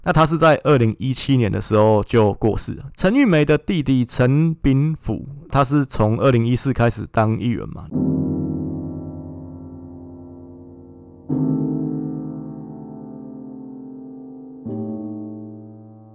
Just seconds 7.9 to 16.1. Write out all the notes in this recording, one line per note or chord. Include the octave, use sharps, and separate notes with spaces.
G1 F2 D#3 G3
D2 C3 D#3 A3
A2 A3 D#4 G4